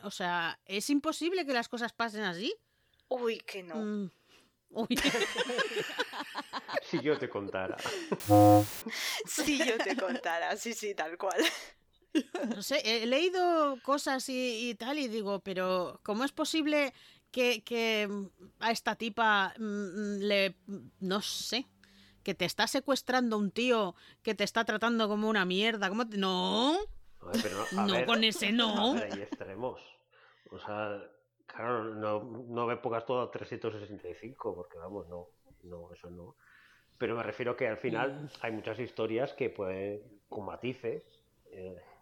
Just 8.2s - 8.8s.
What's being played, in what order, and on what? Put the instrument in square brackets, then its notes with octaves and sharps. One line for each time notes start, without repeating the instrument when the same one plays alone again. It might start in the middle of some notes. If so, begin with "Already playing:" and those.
[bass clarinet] G#2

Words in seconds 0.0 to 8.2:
O sea, es imposible que las cosas pasen así. Uy, que no. Mm. Uy. Si yo te contara.